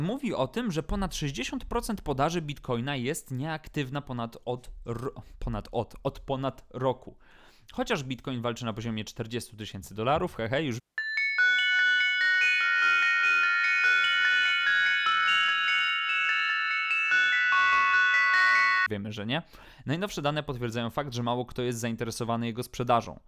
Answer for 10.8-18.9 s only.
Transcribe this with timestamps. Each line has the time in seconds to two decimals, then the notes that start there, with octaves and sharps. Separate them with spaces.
10.98 A6
11.17 C#7
11.38 F#6
11.59 F#7
11.79 A6
12.00 C#7
12.21 A#6
12.41 D#7
12.61 F6
12.82 F6
13.02 A#6
13.23 D#7
13.43 A6
13.64 C#7
13.84 F#6
14.04 F#7
14.25 A6
14.45 C#7
14.66 G#6
14.86 C#7
15.06 E6
15.28 F7
15.48 G#6
15.68 C#7
15.88 C#7
16.09 E7
16.29 A6
16.49 A6
16.71 C#7
16.91 E7
17.11 F#6
17.32 B6
17.52 C#6
17.72 C#6
17.93 F#6
18.14 B6
18.34 A#6
18.55 C#7